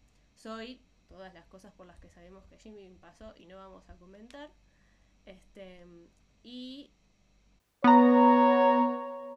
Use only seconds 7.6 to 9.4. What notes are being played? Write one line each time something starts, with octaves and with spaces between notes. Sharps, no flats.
B3 C#5 A#5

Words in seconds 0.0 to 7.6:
soy todas las cosas por las que sabemos que Jimin pasó y no vamos a comentar, este, y